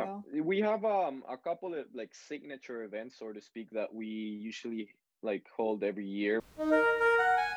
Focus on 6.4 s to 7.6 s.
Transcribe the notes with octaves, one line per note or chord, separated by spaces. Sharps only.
D#4
A#4
A#4
F#5
G#5